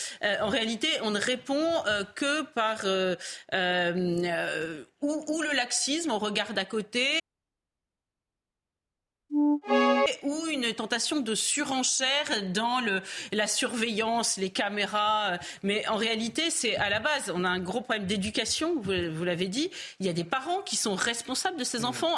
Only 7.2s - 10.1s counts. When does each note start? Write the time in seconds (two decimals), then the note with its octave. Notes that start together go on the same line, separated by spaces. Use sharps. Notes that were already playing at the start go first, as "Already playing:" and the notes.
9.32 D4
9.68 B3 G#4 C#5